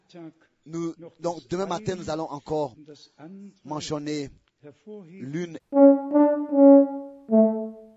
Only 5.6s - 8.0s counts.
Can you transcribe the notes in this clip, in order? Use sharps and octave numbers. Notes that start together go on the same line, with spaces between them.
C#4
D4
C#4
A3